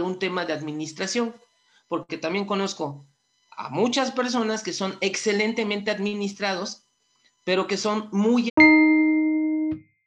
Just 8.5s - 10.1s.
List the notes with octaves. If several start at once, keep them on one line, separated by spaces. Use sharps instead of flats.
D#4 C7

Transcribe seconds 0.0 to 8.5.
de un tema de administración, porque también conozco a muchas personas que son excelentemente administrados, pero que son muy